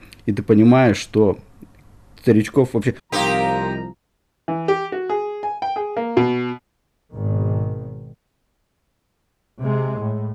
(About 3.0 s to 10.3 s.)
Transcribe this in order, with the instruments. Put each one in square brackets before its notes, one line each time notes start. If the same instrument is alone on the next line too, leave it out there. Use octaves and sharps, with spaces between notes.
[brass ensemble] C2 F3 A#5 [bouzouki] A#3 C4 [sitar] D#4 G4 A#4
[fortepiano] E3
G4
F#4
G#4
G#5
G5
G#4
A#3
B2
[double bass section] G#1 B2 D#3
C3 G#3
A2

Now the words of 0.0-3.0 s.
и ты понимаешь, что старичков вообще...